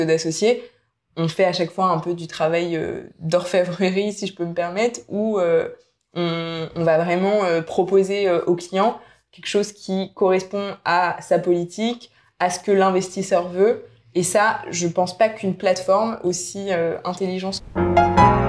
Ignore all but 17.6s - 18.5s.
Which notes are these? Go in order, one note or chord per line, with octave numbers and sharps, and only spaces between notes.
F#1 F#2 F3
F5 G#5
B1 B2 G#3 G#5 B5